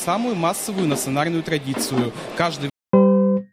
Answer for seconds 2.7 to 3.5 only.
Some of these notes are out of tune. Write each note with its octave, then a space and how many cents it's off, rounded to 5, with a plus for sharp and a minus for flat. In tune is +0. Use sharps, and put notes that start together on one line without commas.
G3 +0 C5 -40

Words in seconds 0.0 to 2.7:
самую массовую национальную традицию. Каждые